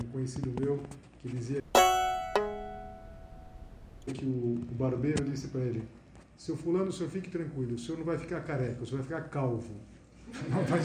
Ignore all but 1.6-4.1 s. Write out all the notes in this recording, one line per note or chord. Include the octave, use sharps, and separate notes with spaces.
F#4 C#5 E5 F#5
G#3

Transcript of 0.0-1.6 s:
conhecido meu que dizia